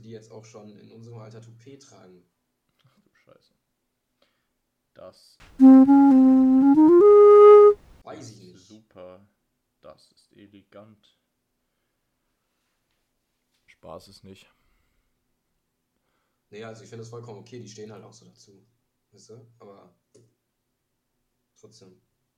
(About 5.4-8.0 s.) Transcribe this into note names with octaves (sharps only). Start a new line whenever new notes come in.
C4
C#4
C4
C#4
D#4
F4
G#4